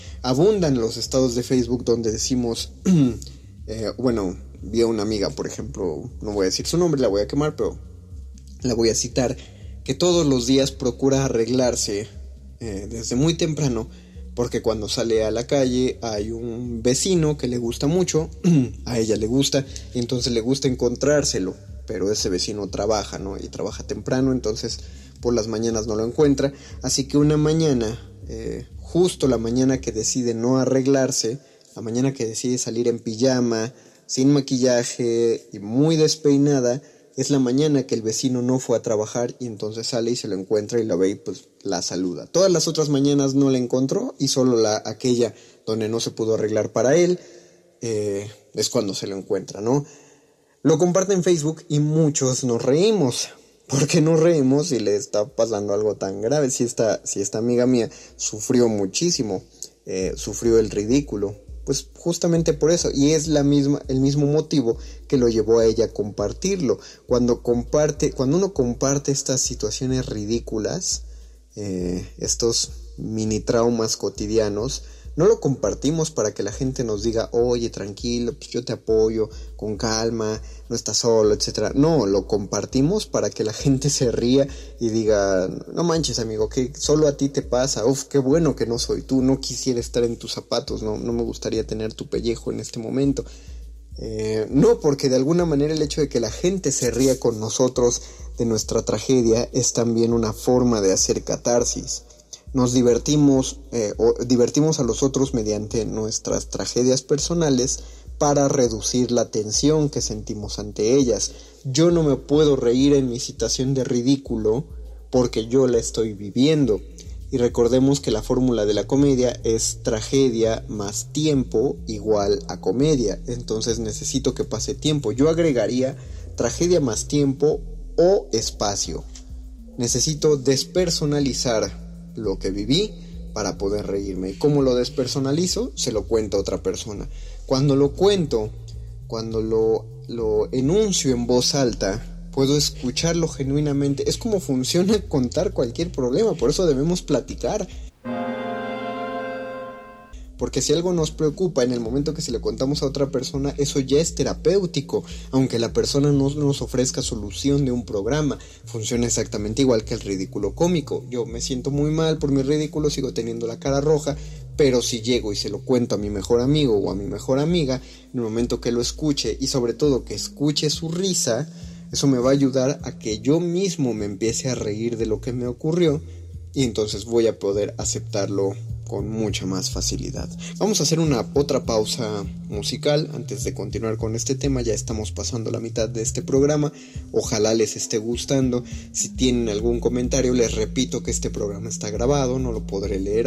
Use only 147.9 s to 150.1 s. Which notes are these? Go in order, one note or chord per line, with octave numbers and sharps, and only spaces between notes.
B2 G#3 A3 C4 C5 F5